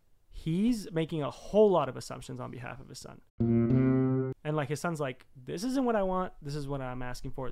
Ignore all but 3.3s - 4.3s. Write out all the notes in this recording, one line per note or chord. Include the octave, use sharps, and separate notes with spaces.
A#2
C3